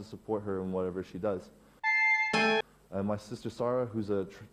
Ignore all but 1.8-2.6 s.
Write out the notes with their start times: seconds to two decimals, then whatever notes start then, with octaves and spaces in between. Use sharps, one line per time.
1.83 A5 C7
2.33 A3 A4 G5 G#5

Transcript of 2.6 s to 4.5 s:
And my sister Sarah, who's a